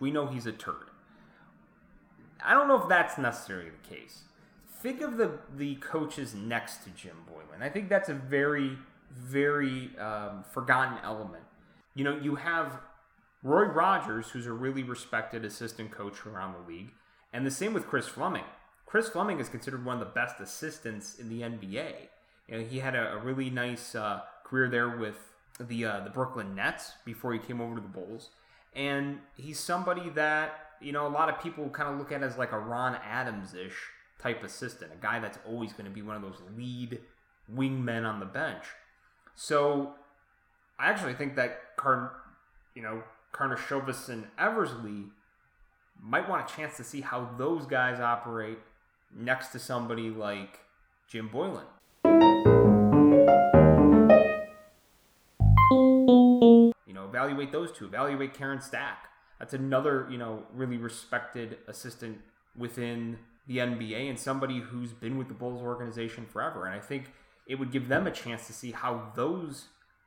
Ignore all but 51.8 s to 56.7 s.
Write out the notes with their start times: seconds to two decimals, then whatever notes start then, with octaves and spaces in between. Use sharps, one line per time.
52.05 E4
52.21 A#5
52.45 A#1
52.64 G#2
52.92 D3
53.12 C#5
53.28 F5
53.53 D#2
53.78 D3
53.92 A3
54.10 D#5
55.40 G#1
55.57 C6
55.71 C4
56.08 B3
56.42 A#3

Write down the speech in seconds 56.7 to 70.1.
You know, evaluate those two. Evaluate Karen Stack. That's another, you know, really respected assistant within the NBA and somebody who's been with the Bulls organization forever. And I think it would give them a chance to see how those,